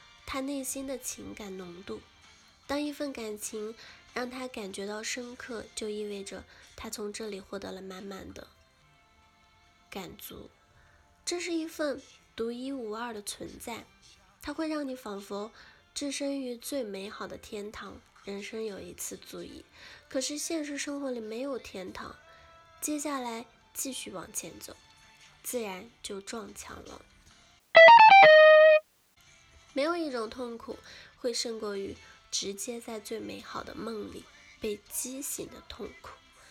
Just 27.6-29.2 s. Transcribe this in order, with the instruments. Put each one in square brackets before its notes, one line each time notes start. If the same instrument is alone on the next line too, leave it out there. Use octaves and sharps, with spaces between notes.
[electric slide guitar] E5
A#5
A5
G5
D#5